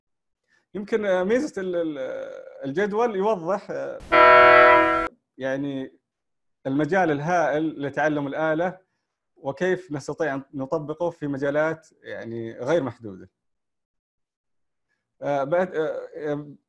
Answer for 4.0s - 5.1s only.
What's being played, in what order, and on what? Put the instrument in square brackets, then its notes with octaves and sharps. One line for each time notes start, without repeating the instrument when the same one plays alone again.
[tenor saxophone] B2 [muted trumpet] E4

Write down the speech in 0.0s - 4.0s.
يمكن ميزة الجدول يوضح